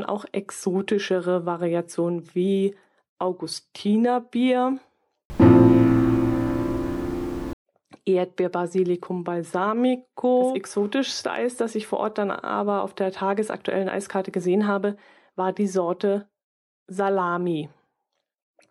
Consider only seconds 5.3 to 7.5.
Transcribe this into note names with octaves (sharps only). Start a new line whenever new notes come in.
A#1 A2 F3 C4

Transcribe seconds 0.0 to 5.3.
auch exotischere Variationen wie Augustinerbier,